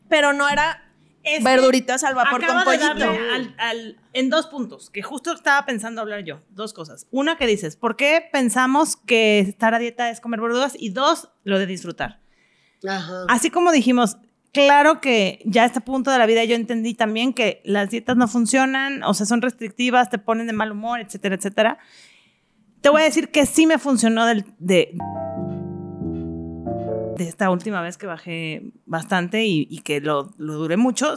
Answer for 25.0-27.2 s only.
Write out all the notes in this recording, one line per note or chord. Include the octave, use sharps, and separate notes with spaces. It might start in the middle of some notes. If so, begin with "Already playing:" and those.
Already playing: G2 E3 F5 G5 A#5
E5 G5
G2 D3 F3
E2 E3
A2 F3 D5 F5
A4 C#5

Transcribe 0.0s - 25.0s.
pero no era Es verduritas al vapor con pollito. al- en dos puntos, que justo estaba pensando hablar yo. Dos cosas. Una que dices, ¿por qué pensamos que estar a dieta es comer verduras? Y dos, lo de disfrutar. Ajá. Así como dijimos, claro que ya a este punto de la vida yo entendí también que las dietas no funcionan, o sea, son restrictivas, te ponen de mal humor, etcétera, etcétera. Te voy a decir que sí me funcionó de,